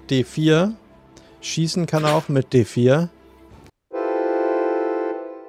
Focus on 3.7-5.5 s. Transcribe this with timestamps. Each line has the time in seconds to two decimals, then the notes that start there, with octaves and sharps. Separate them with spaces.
3.93 E4 F4 G4 A4 B4 C5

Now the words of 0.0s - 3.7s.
D4. Schießen kann er auch mit D4.